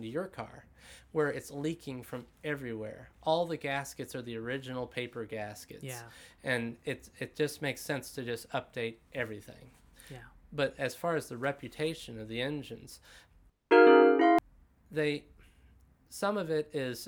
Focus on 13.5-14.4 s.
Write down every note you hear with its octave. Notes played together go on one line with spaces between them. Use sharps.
D#4 F#4 G#4 A#4 F5 F6
C#4 G#4
G#4
E4 F5 C6